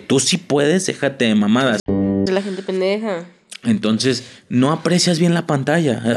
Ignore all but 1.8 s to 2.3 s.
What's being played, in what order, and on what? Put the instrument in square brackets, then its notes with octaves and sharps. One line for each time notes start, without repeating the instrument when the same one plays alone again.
[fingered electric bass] G2 [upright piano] G3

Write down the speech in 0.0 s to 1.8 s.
Tú sí puedes, déjate de mamadas.